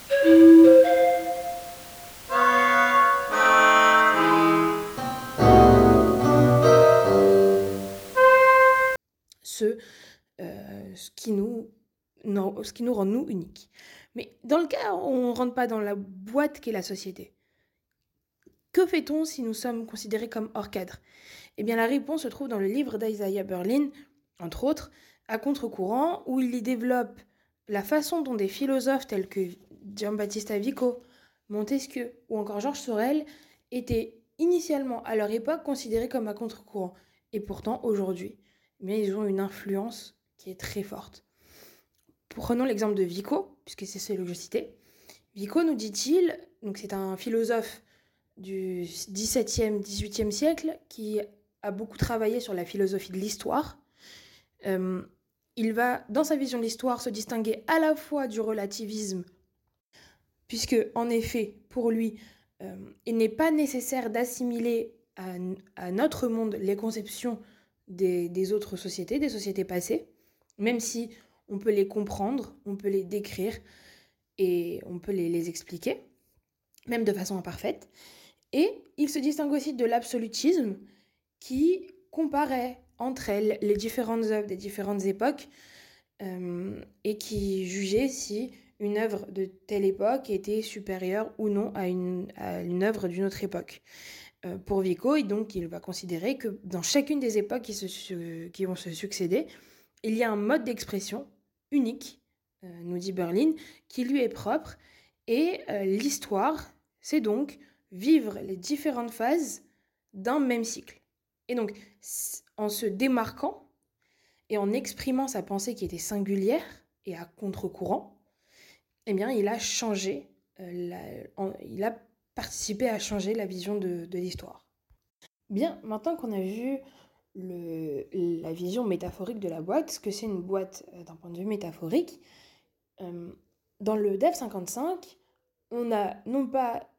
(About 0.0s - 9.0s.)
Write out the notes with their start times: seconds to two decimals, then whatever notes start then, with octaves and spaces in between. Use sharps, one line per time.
0.10 C#5
0.24 E4
0.63 C5
0.83 F5
2.31 B3 C#5 F5
3.31 A3 C4 D#4
4.13 E3 G#3
4.98 C4
5.38 C2 A2 C#3 F#3 G#3 B3
6.20 B2 D4
6.62 D#4 A#4 C5 E5
7.05 G2
8.17 C5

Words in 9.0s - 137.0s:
ce, euh, ce qui nous ce qui nous rend nous uniques. Mais dans le cas où on ne rentre pas dans la boîte qu'est la société, que fait-on si nous sommes considérés comme hors cadre? Eh bien la réponse se trouve dans le livre d'Isaiah Berlin, entre autres, à contre-courant, où il y développe la façon dont des philosophes tels que Giambattista Vico, Montesquieu ou encore Georges Sorel étaient initialement à leur époque considérés comme à contre-courant. Et pourtant aujourd'hui, mais ils ont une influence qui est très forte. Prenons l'exemple de Vico, puisque c'est celui que je citais. Vico nous dit-il, donc c'est un philosophe du XVIIe, XVIIIe siècle qui a beaucoup travaillé sur la philosophie de l'histoire. Euh, il va, dans sa vision de l'histoire, se distinguer à la fois du relativisme, puisque en effet, pour lui, euh, il n'est pas nécessaire d'assimiler à, notre monde les conceptions des, des autres sociétés, des sociétés passées, même si on peut les comprendre, on peut les décrire et on peut les, expliquer, même de façon imparfaite. Et il se distingue aussi de l'absolutisme qui comparait entre elles les différentes œuvres des différentes époques euh, et qui jugeait si une œuvre de telle époque était supérieure ou non à une, œuvre d'une autre époque. Euh, pour Vico, il va considérer que dans chacune des époques qui vont se succéder, il y a un mode d'expression unique, euh, nous dit Berlin, qui lui est propre. Et euh, l'histoire, c'est donc vivre les différentes phases d'un même cycle. Et donc, en se démarquant et en exprimant sa pensée qui était singulière et à contre-courant, eh bien, il a changé, euh, il a participé à changer la vision de, l'histoire. Bien, maintenant qu'on a vu la vision métaphorique de la boîte, ce que c'est une boîte euh, d'un point de vue métaphorique, euh, dans le Dev 55, on a non pas